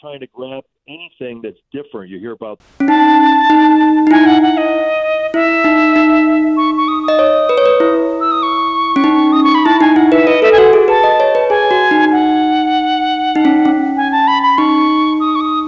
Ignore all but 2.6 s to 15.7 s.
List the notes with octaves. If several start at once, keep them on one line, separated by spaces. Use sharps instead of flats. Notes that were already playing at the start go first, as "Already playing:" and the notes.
C#4
D#4 A5
D#4
D#4
E4 G#5
F#5
F#5
D#5
E4 E5
D#4
D#4
C#6
C#6
D#6
D#6
D#5
C#5
B4
C#5
B4
E4
E6
D#6
C#6
C#4
D#4
D#6
C#6
B5
E4 A5
D#4 G#5
E4 F#5
B4 E5
B4 D#5
A4 E5
G#5
F#4 F#5
G#4
B4 A5
D#5
C#5
B4
G#4 G#5
F#4
D#4
F#5
D#4
C#4
C#4
G#5
A5
B5
B5
D#4 C#6
D#6
C#6
D#6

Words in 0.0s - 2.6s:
trying to grab anything that's different. You hear about